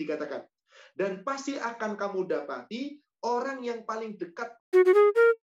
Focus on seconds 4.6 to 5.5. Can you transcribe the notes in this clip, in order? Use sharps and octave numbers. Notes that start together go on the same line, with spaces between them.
F#4
F#4
G#4
A#4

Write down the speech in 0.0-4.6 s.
dikatakan. Dan pasti akan kamu dapati orang yang paling dekat